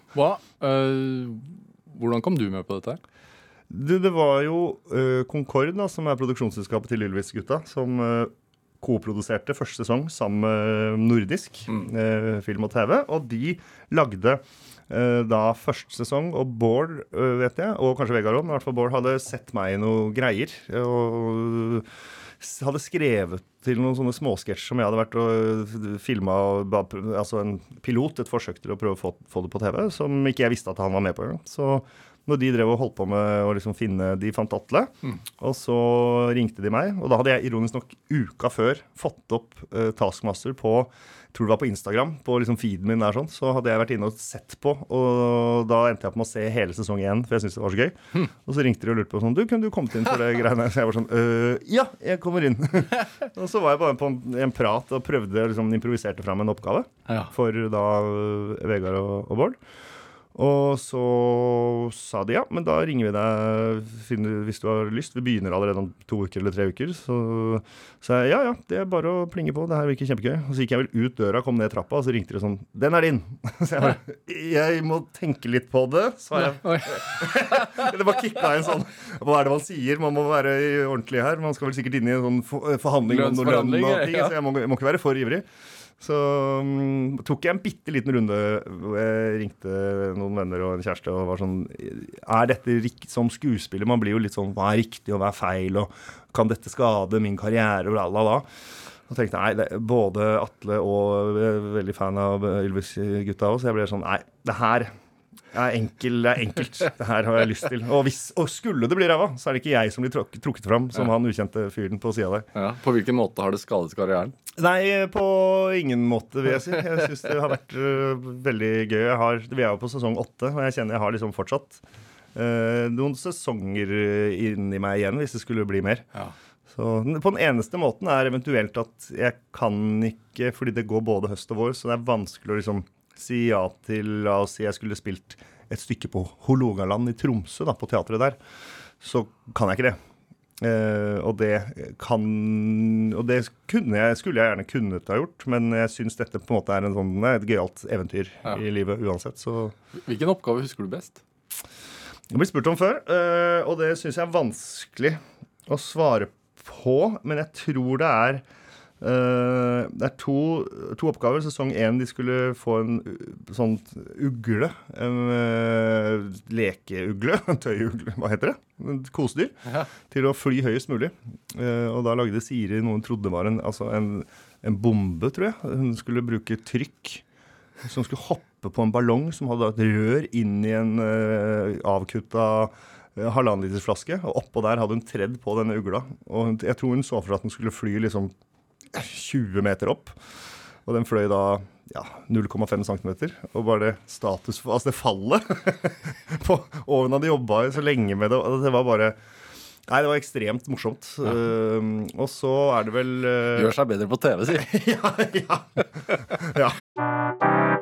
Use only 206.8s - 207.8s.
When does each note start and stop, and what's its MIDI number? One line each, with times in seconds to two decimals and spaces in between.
206.97 207.30 47
206.97 207.30 62
207.41 207.74 48
207.41 207.74 52
207.41 207.74 55
207.41 207.74 61
207.41 207.74 63
207.41 207.74 67